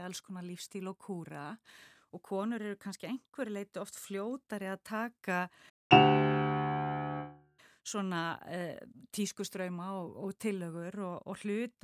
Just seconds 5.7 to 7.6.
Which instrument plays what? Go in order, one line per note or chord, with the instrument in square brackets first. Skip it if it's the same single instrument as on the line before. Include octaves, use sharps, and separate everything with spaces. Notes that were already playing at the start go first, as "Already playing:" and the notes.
[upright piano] D2 G4 F#5 E7 F7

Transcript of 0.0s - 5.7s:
alls konar lífstíl og kúra. Og konur eru kannski einhverju leiti oft fljótari að taka